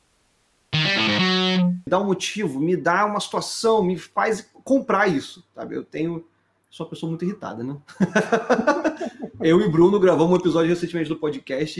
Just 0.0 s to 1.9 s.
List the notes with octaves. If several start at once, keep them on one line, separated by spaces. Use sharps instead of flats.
D#3
G3
A2
G#2
F#3